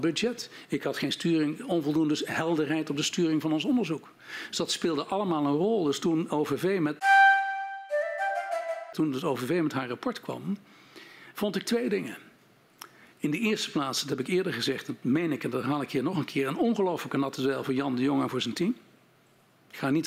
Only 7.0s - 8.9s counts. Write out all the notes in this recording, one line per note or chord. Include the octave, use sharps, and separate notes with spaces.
G5
D5
E5
G5
F5
E5
E5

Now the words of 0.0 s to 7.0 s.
budget. Ik had geen sturing, onvoldoende helderheid op de sturing van ons onderzoek. Dus dat speelde allemaal een rol. Dus toen, OVV met,